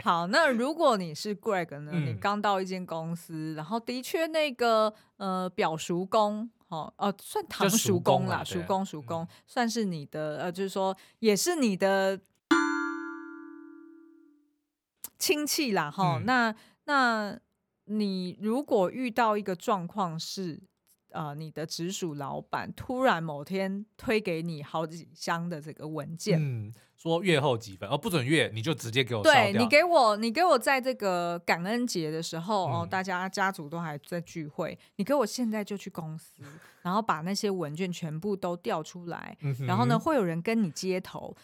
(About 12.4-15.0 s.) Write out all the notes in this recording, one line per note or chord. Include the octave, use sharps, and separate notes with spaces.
D4 E4 D6 F6